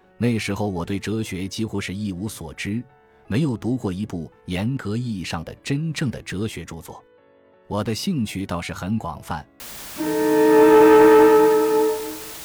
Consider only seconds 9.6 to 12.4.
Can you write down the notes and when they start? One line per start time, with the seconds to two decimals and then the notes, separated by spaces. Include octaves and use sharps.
10.01 D#4 A4